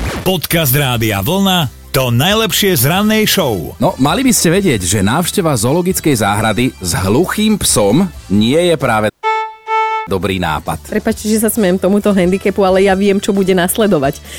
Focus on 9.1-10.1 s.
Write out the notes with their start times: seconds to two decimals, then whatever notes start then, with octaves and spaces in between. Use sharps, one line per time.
9.24 A4
9.68 A4